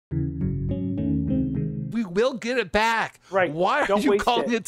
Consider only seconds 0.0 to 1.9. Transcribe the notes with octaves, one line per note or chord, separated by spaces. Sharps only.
D#2 C#3 E3
G#1 F#2 C#3 F#3
G#2 F#3 C#4
E2 D#3 A3 C#4
C#2 C3 D#3 G#3 C4
C3 D#3 G#3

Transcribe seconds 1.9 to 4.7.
We will get it back. Right. Why are Don't you calling it.